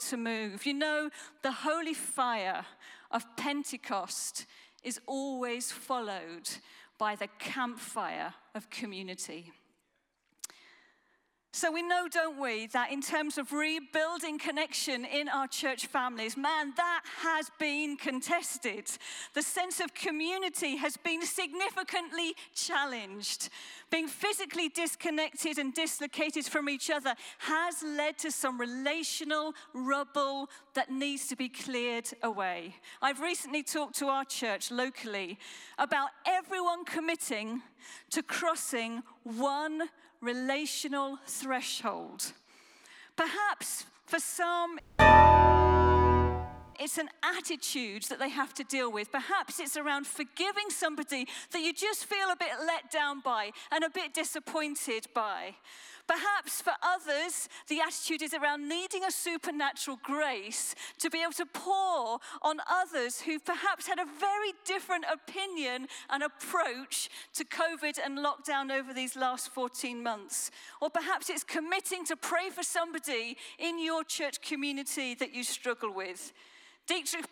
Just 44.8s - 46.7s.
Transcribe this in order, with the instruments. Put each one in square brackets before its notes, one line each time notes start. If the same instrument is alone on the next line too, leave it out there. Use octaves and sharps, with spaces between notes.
[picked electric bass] E1 [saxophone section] B2 [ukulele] D5 D#5 [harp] A5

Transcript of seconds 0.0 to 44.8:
to move. You know, the holy fire of Pentecost is always followed by the campfire of community. So we know, don't we, that in terms of rebuilding connection in our church families, man, that has been contested. The sense of community has been significantly challenged. Being physically disconnected and dislocated from each other has led to some relational rubble that needs to be cleared away. I've recently talked to our church locally about everyone committing to crossing one relational threshold. Perhaps for some,